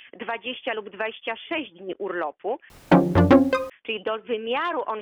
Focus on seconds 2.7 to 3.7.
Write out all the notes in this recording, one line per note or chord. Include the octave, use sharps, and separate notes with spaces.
D#3 F3 F#3 C#4 D#4 G4
F#2 F3 D4
C4 C#4 F4 C#5
C5 D#6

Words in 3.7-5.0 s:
czyli do wymiaru on